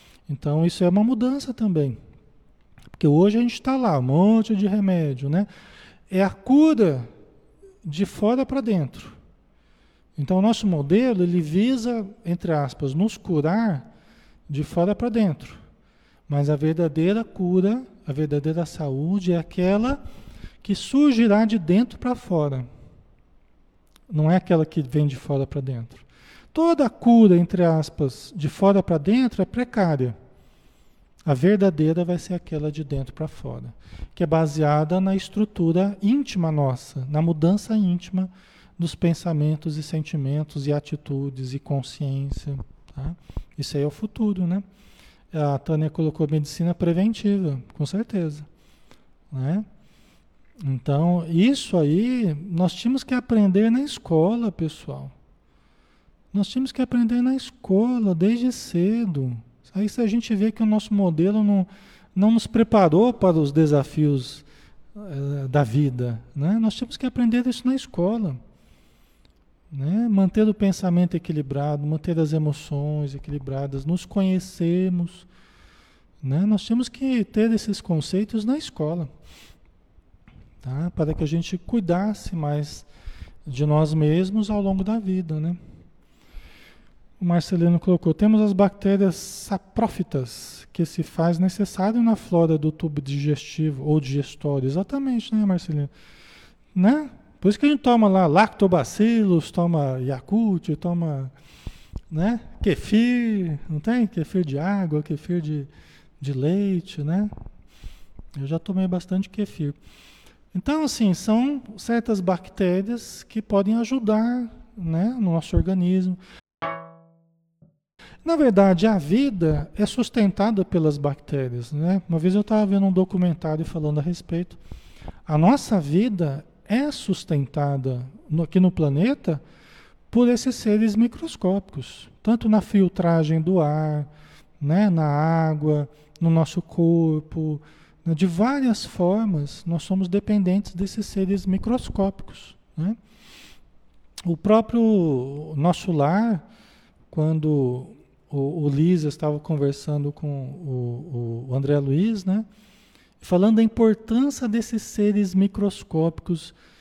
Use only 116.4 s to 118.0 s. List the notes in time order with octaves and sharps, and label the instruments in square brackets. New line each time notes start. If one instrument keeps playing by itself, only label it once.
[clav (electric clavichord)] E3 C#5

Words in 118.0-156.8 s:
Na verdade, a vida é sustentada pelas bactérias. Né? Uma vez eu estava vendo um documentário falando a respeito. A nossa vida é sustentada no, aqui no planeta por esses seres microscópicos, tanto na filtragem do ar, né, na água, no nosso corpo, de várias formas nós somos dependentes desses seres microscópicos. Né? O próprio nosso lar, quando o, o Lisa estava conversando com o, o André Luiz, né? falando da importância desses seres microscópicos